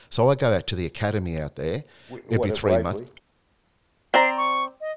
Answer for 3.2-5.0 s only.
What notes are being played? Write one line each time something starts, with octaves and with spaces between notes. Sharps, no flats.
C4 D5 A#5 C7
C#6
D#5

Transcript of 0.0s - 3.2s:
So I go out to the academy out there Wh- every three months.